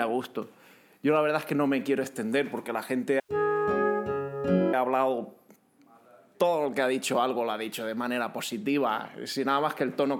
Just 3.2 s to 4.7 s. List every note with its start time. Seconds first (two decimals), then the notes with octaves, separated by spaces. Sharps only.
3.30 D#3 G#4
3.68 G#3 C#4 F#4
4.06 C#3 G#4
4.32 G#4
4.44 F#3 A#3 C#4
4.58 E4